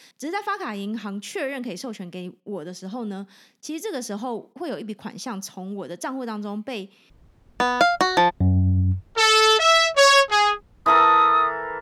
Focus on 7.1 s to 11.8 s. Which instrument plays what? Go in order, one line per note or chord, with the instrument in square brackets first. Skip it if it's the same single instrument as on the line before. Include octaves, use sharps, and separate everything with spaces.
[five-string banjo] B3
F5
F#4
F3
[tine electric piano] F#2
[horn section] A4
E5
C#5
G#4
[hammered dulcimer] E3 A4 A#4 [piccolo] D#6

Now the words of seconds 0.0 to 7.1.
只是在发卡银行确认可以授权给我的时候呢，其实这个时候会有一笔款项。从我的账户当中被